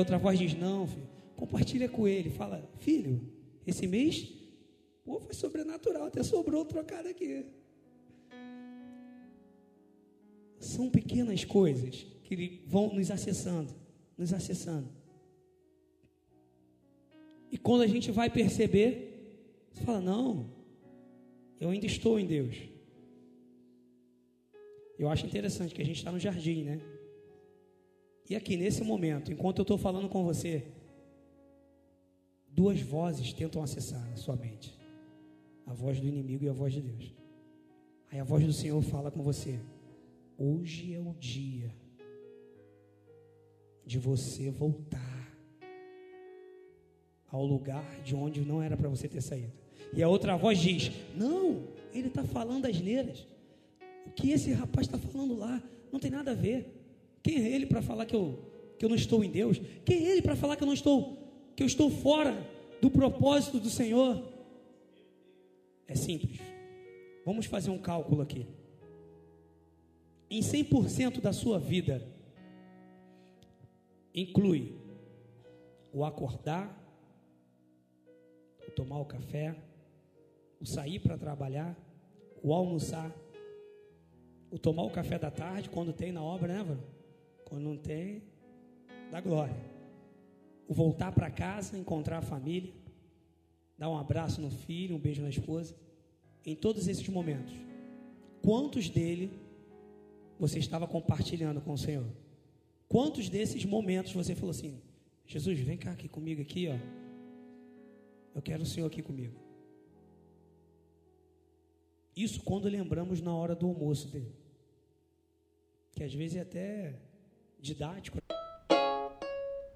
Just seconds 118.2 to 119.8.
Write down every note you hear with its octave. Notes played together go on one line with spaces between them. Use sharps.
E5
C#4 G#4 C#5 F5
C#5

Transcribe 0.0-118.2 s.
a outra voz diz: Não, filho, compartilha com ele. Fala, filho, esse mês, pô, foi sobrenatural, até sobrou trocado aqui. São pequenas coisas que vão nos acessando, nos acessando. E quando a gente vai perceber, você fala: Não, eu ainda estou em Deus. Eu acho interessante que a gente está no jardim, né? E aqui nesse momento, enquanto eu estou falando com você, duas vozes tentam acessar a sua mente: a voz do inimigo e a voz de Deus. Aí a voz do Senhor fala com você: hoje é o dia de você voltar ao lugar de onde não era para você ter saído. E a outra voz diz: não, ele está falando as neiras. O que esse rapaz está falando lá não tem nada a ver. Quem é ele para falar que eu, que eu não estou em Deus? Quem é ele para falar que eu não estou, que eu estou fora do propósito do Senhor? É simples. Vamos fazer um cálculo aqui. Em 100% da sua vida, inclui o acordar, o tomar o café, o sair para trabalhar, o almoçar, o tomar o café da tarde, quando tem na obra, né, Vano? Quando não tem, dá glória. O voltar para casa, encontrar a família, dar um abraço no filho, um beijo na esposa. Em todos esses momentos, quantos dele você estava compartilhando com o Senhor? Quantos desses momentos você falou assim: Jesus, vem cá aqui comigo aqui, ó. Eu quero o Senhor aqui comigo. Isso quando lembramos na hora do almoço dele que às vezes é até didático,